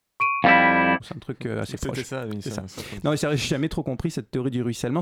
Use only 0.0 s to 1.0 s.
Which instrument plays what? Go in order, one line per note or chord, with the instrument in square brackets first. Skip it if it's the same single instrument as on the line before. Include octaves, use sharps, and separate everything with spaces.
[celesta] C#6 D7 D#7
[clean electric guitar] F2 G3 E4 [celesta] F5